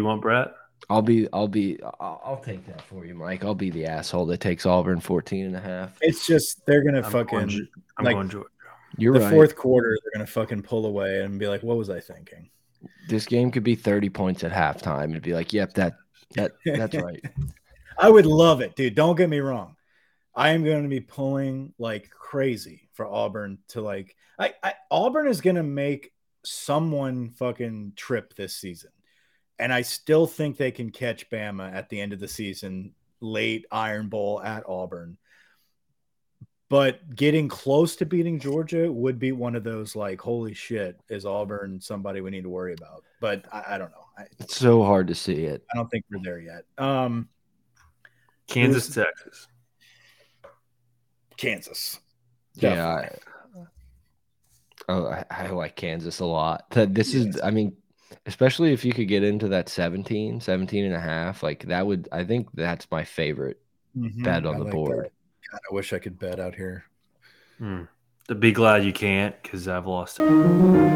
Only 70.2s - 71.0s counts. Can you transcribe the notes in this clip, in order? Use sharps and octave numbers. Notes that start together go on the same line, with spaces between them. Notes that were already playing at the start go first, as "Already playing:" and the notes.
Already playing: D#4
D#3
F3
F#3
D#3 F4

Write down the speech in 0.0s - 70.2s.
want, Brett? I'll be, I'll be, I'll, I'll take that for you, Mike. I'll be the asshole that takes Auburn 14 and a half. It's just they're gonna I'm fucking going, Ge- I'm like- going Georgia. You're the right. fourth quarter. They're gonna fucking pull away and be like, "What was I thinking?" This game could be 30 points at halftime. It'd be like, yep, that, that, that's right. I would love it, dude. Don't get me wrong. I am going to be pulling like crazy for Auburn to like. I, I Auburn is going to make someone fucking trip this season, and I still think they can catch Bama at the end of the season, late Iron Bowl at Auburn. But getting close to beating Georgia would be one of those like, holy shit, is Auburn somebody we need to worry about? But I, I don't know. I, It's so hard to see it. I don't think we're there yet. Um, Kansas, Who's- Texas. Kansas. Yeah. I, oh, I, I like Kansas a lot. This is, Yes. I mean, especially if you could get into that 17, 17 and a half, like that would, I think that's my favorite Mhm, bet on I the like board. that. God, I wish I could bet out here. Hmm. To be glad you can't because I've lost